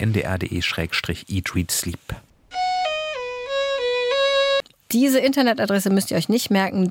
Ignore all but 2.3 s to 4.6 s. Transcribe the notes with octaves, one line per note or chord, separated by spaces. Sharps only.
F#5
D#5
B4
C#5
B4
C#5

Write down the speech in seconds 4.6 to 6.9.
Diese Internetadresse müsst ihr euch nicht merken.